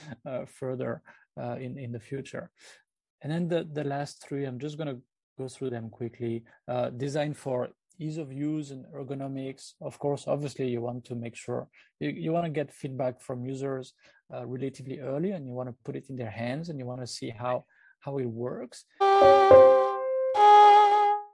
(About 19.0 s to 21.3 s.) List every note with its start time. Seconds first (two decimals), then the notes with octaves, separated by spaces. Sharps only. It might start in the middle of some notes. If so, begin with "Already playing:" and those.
Already playing: G4
19.21 C#5
19.51 C5
20.37 G#4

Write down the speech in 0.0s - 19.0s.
uh, further uh, in in the future. And then the the last three i'm just going to go through them quickly. Uh, design for ease of use and ergonomics. Of course obviously you want to make sure you, you want to get feedback from users uh, relatively early and you want to put it in their hands and you want to see how how it works